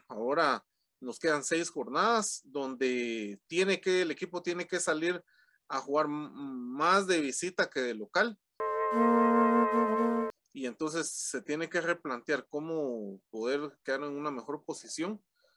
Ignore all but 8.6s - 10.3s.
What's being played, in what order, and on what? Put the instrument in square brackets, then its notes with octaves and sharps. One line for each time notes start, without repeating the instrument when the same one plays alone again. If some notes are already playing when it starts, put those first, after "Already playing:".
Already playing: [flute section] A4 C5 D#5
[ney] A#3
A#3
A3
A#3